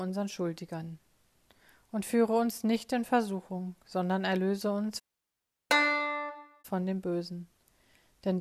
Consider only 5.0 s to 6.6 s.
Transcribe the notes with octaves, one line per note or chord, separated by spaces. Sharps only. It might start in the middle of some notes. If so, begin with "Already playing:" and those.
D4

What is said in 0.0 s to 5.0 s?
unseren Schuldigern. Und führe uns nicht in Versuchung, sondern erlöse uns